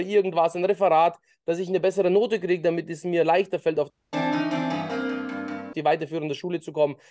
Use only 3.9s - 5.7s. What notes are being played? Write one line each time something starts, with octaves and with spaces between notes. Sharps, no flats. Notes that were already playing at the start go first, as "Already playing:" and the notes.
E3 C4 D4
E3 C#4 D#4
E3 C4 D4
G2 B3 C#4
G2 A#3 C4
G2
G2
G2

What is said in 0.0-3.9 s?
irgendwas, ein Referat, dass ich eine bessere Note kriege, damit es mir leichter fällt, auf